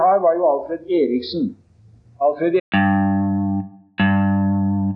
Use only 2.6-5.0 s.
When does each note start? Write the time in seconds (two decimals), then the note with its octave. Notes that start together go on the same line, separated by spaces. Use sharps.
2.74 G2
4.00 G2